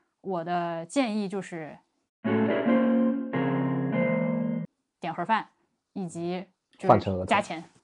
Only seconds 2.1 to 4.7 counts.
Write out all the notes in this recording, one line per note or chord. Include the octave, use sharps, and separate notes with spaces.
A2 G#3 C#4 F#4 A4
D4 E4 G4 G#4 A#4 D5
A#3 C#4 F4 C5
C#2 C#3 F3 C4 G#4 A#4
E3 G#3 A#3 C5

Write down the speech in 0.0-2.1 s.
我的建议就是